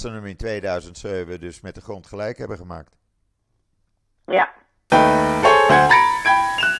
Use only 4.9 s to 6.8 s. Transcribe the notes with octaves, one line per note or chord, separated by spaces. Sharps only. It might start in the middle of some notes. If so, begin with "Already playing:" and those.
D#2 A3 D#4 B4 G5
G#4 A4 C5 C#5 G#5
D2 C5 F#5 G#6
A#5 B5 A6 A#6 C#7 D7
G5 B5 G#6 D7
F#6 E7 F7